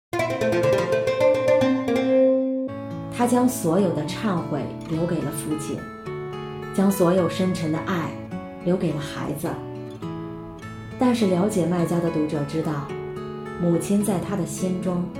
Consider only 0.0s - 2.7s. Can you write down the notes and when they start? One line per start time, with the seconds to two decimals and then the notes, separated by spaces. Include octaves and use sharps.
0.13 F4
0.19 E4
0.30 C4
0.41 A3
0.52 F3
0.63 D3
0.73 G3
0.78 F3
0.92 A3
1.07 C4
1.21 D4
1.34 C4
1.48 D4
1.61 C4
1.88 A#3
1.96 C4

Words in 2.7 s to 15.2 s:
他将所有的忏悔留给了父亲，将所有深沉的爱留给了孩子。但是了解麦家的读者知道，母亲在他的心中